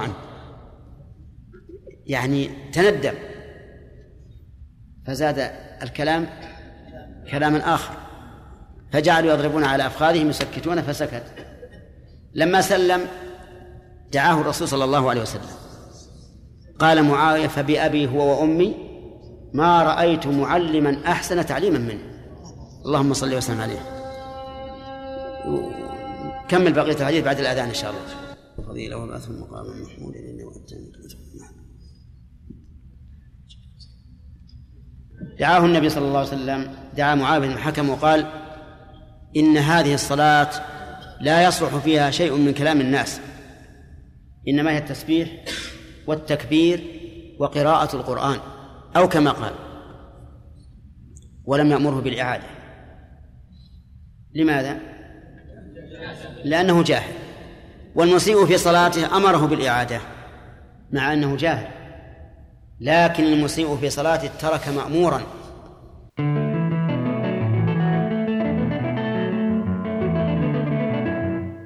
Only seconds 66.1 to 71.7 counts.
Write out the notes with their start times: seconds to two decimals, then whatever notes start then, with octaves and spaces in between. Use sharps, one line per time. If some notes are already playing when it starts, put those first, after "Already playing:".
66.19 D3
66.36 A3
66.54 E3
66.71 E3
66.89 B2 D4
67.05 A3 B3
67.23 F#3 D4
67.40 A2 E4
67.54 F#4
67.58 E3
67.67 A4
67.75 E3 F#4
67.93 A3
68.11 A3
68.28 A3
68.40 E4
68.45 E2 D4
68.58 B3
68.62 B2
68.71 D4
68.79 B2 E4
68.97 A3 A4
69.15 F#3
69.32 A3
69.49 F#2
69.67 F#2
69.85 A3
70.01 E2 F#4
70.15 E4
70.19 A3
70.28 D4
70.37 D3 B3
70.54 A3 B3
70.67 D4
70.71 A3
70.80 B3
70.89 B2 D4
71.06 F#2 E4
71.23 F#2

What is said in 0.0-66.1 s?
عنه. يعني تندم. فزاد الكلام كلاما آخر. فجعلوا يضربون على أفخاذهم يسكتون فسكت. لما سلم دعاه الرسول صلى الله عليه وسلم. قال معاوية فبأبي هو وأمي ما رأيت معلما أحسن تعليما منه. اللهم صل وسلم عليه. كمل بقية الحديث بعد الأذان إن شاء الله. فضيلة وبعث المقام المحمود دعاه النبي صلى الله عليه وسلم. دعا معاذ بن الحكم وقال إن هذه الصلاة لا يصلح فيها شيء من كلام الناس. إنما هي التسبيح والتكبير وقراءة القرآن. أو كما قال ولم يأمره بالإعادة. لماذا؟ لأنه جاهل والمسيء في صلاته أمره بالإعادة مع أنه جاهل. لكن المسيء في صلاته ترك مأمورا